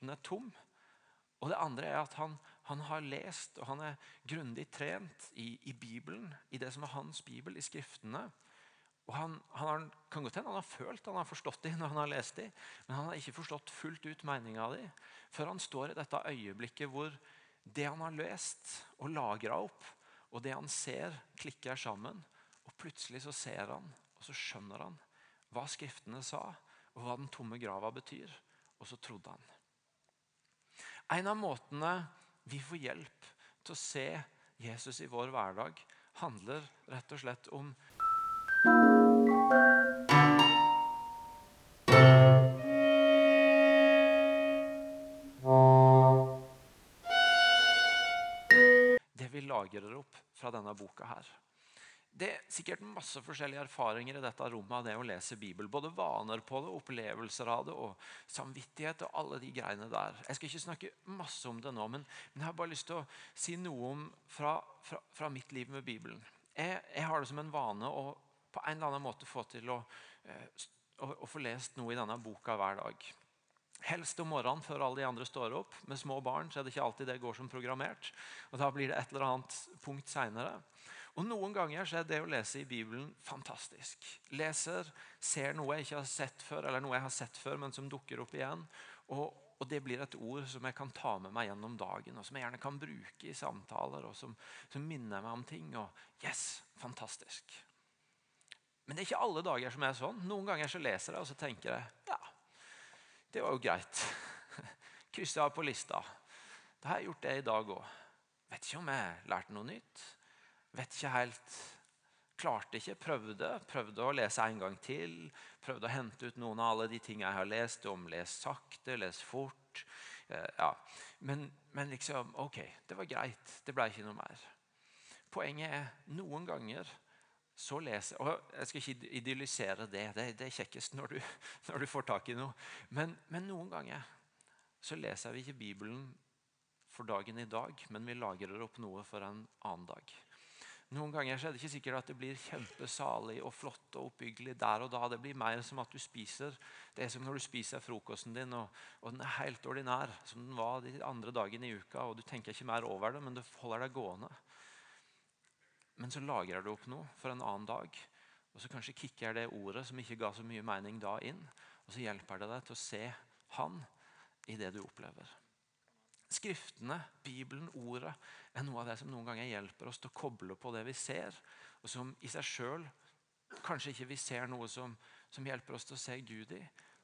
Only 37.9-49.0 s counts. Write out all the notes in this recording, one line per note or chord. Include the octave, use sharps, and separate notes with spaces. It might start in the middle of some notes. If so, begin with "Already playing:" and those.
E6
G6
A#3 D#4 F4 F5 B5 E6
A#3 C#4 G#4
G5 C#6 B6
B3 C5 E5 F6 G6
B2 D3
A#5
C3 F#4 A4
C#4 D#5
C3
F5 F#5
B3 A#6